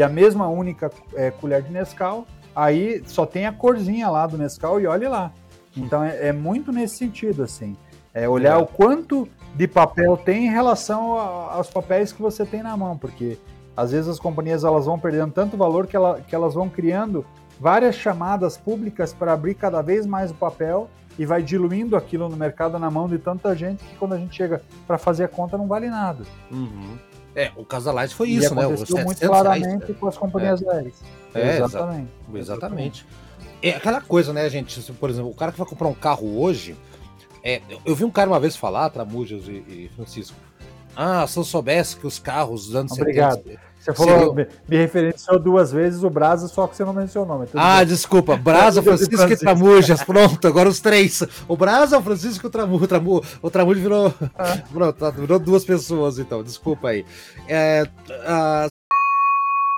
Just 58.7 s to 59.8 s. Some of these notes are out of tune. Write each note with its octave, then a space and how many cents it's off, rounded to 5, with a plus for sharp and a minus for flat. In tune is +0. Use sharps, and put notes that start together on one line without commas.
C#6 +10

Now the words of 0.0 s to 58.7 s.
a mesma única é, colher de Nescau, aí só tem a corzinha lá do Nescau e olhe lá. Então é, é muito nesse sentido, assim. É olhar é. o quanto de papel tem em relação a, aos papéis que você tem na mão, porque às vezes as companhias elas vão perdendo tanto valor que, ela, que elas vão criando várias chamadas públicas para abrir cada vez mais o papel e vai diluindo aquilo no mercado na mão de tanta gente que quando a gente chega para fazer a conta não vale nada. Uhum. É, o Casalite foi isso, né? Aconteceu muito claramente reais, com as companhias é. aéreas. É, exatamente. Exatamente. É aquela coisa, né, gente? Por exemplo, o cara que vai comprar um carro hoje. É, eu vi um cara uma vez falar, Tramujas e, e Francisco, ah, se eu soubesse que os carros dos anos Obrigado. 70. Você falou, me, me referenciou duas vezes o Brasa, só que você não mencionou. ah, bem. desculpa. Brasa, Francisco, Francisco e Tramujas. Pronto, agora os três. O Brasa, o Francisco e o Tramujas. Tramu, o Tramujas virou, ah. pronto, tá, virou duas pessoas, então. Desculpa aí. É, uh,